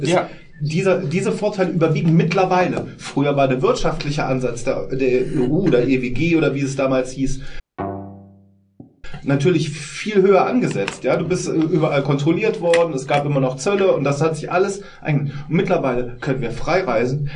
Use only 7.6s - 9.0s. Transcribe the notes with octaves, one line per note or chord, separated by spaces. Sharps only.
G2 E3 F#4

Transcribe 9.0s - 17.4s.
natürlich viel höher angesetzt. Ja, du bist äh, überall kontrolliert worden, es gab immer noch Zölle und das hat sich alles ein. Mittlerweile können wir frei reisen.